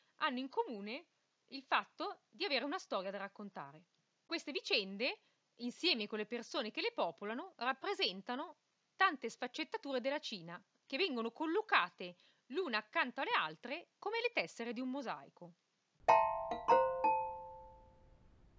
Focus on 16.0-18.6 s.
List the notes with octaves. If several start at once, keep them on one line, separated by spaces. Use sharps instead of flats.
E5 F5 G5 A5 A#5 C6
F5
C5 F5 A#5 C6
A5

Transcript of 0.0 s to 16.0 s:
hanno in comune il fatto di avere una storia da raccontare. Queste vicende, insieme con le persone che le popolano, rappresentano tante sfaccettature della Cina che vengono collocate l'una accanto alle altre come le tessere di un mosaico.